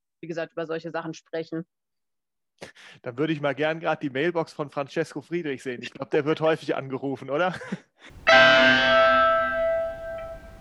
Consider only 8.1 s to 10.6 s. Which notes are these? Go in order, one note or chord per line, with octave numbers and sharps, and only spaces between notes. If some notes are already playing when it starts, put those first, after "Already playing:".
E5 G5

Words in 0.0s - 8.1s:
wie gesagt über solche Sachen sprechen. Dann würde ich mal gern gerade die Mailbox von Francesco Friedrich sehen. Ich glaube, der wird häufig angerufen, oder?